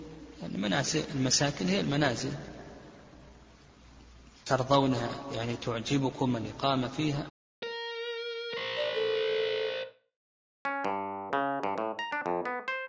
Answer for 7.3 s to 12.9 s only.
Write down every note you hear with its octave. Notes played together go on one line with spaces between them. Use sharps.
A#4
A#4 C5
D5
A4
C#4
G2
C#3
G2
A2
A#5
D4
F2
B3
C5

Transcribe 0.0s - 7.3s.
يعني منازل المساكن هي المنازل. ترضونها يعني تعجبكم الإقامة فيها